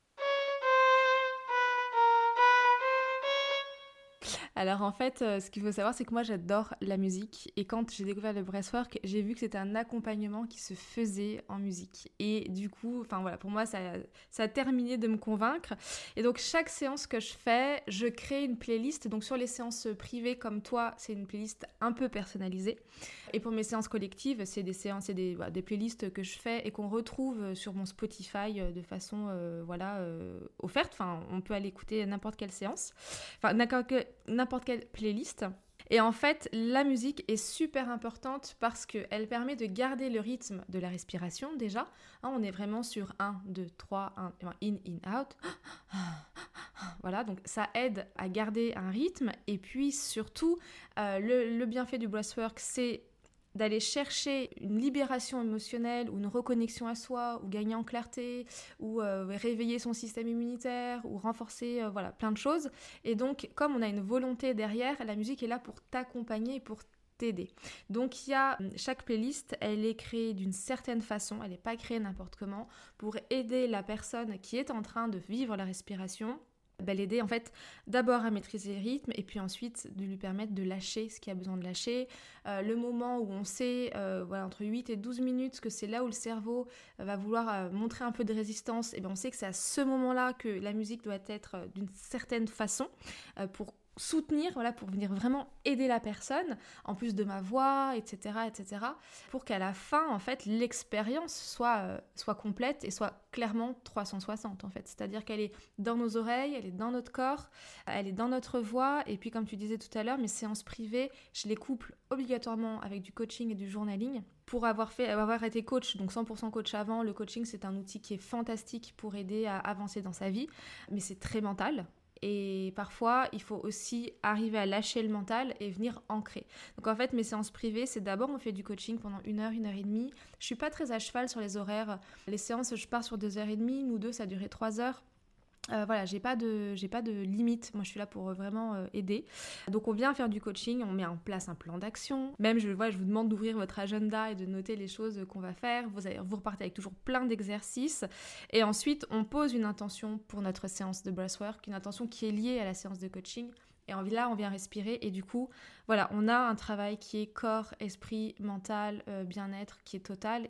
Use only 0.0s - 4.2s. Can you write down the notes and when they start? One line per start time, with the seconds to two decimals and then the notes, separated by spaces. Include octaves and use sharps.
0.20 C#5
0.63 C5
1.50 B4
1.94 A#4
2.37 B4
2.80 C5
3.24 C#5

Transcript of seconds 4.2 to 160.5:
Alors en fait, euh, ce qu'il faut savoir, c'est que moi j'adore la musique et quand j'ai découvert le breathwork, j'ai vu que c'était un accompagnement qui se faisait en musique. Et du coup, enfin voilà, pour moi ça, ça a terminé de me convaincre. Et donc chaque séance que je fais, je crée une playlist. Donc sur les séances privées comme toi, c'est une playlist un peu personnalisée. Et pour mes séances collectives, c'est des séances, et des, playlists que je fais et qu'on retrouve sur mon Spotify euh, de façon euh, voilà offerte. Enfin, on peut aller écouter n'importe quelle séance. Enfin, n'importe quelle playlist. Et en fait, la musique est super importante parce qu'elle permet de garder le rythme de la respiration déjà. Hein, on est vraiment sur 1, 2, 3, 1, in, in, out. Voilà, donc ça aide à garder un rythme. Et puis surtout, euh, le, le bienfait du breathwork, c'est d'aller chercher une libération émotionnelle ou une reconnexion à soi ou gagner en clarté ou euh, réveiller son système immunitaire ou renforcer euh, voilà plein de choses et donc comme on a une volonté derrière la musique est là pour t'accompagner et pour t'aider. Donc a chaque playlist, elle est créée d'une certaine façon, elle n'est pas créée n'importe comment pour aider la personne qui est en train de vivre la respiration bah, l'aider en fait d'abord à maîtriser le rythme et puis ensuite de lui permettre de lâcher ce qu'il a besoin de lâcher. Euh, le moment où on sait euh, voilà, entre 8 et 12 minutes que c'est là où le cerveau va vouloir euh, montrer un peu de résistance, et bien on sait que c'est à ce moment-là que la musique doit être d'une certaine façon pour soutenir, voilà, pour venir vraiment aider la personne, en plus de ma voix, etc., etc., pour qu'à la fin, en fait, l'expérience soit, euh, soit complète et soit clairement 360, en fait. C'est-à-dire qu'elle est dans nos oreilles, elle est dans notre corps, elle est dans notre voix, et puis comme tu disais tout à l'heure, mes séances privées, je les couple obligatoirement avec du coaching et du journaling. Pour avoir, fait, avoir été coach, donc 100% coach avant, le coaching c'est un outil qui est fantastique pour aider à avancer dans sa vie, mais c'est très mental. Et parfois, il faut aussi arriver à lâcher le mental et venir ancrer. Donc en fait, mes séances privées, c'est d'abord on fait du coaching pendant une heure, une heure et demie. Je suis pas très à cheval sur les horaires. Les séances, je pars sur deux heures et demie. Nous deux, ça a duré trois heures. Euh, voilà, j'ai pas de j'ai pas de limite. Moi, je suis là pour euh, vraiment euh, aider. Donc, on vient faire du coaching, on met en place un plan d'action. Même, je vois, je vous demande d'ouvrir votre agenda et de noter les choses qu'on va faire. Vous allez, vous repartez avec toujours plein d'exercices. Et ensuite, on pose une intention pour notre séance de breathwork, une intention qui est liée à la séance de coaching Et là, on vient respirer et du coup, voilà, on a un travail qui est corps, esprit, mental, euh, bien-être, qui est total.